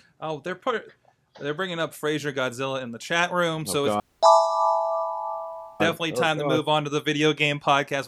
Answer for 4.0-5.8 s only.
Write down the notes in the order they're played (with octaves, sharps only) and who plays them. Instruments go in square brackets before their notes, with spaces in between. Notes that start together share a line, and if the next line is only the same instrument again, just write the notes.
[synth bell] E5 G#5 A5 B5 D6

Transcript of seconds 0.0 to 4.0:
oh, they're put. They're bringing up Frasier Godzilla in the chat room, so Oh, it's God.